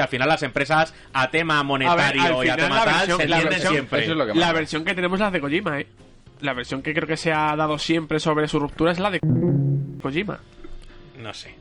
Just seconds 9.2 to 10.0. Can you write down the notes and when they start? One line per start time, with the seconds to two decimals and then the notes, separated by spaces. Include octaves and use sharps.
9.23 D#3
9.29 B2
9.36 E3
9.42 F3
9.48 C#3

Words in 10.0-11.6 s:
Kojima. No sé.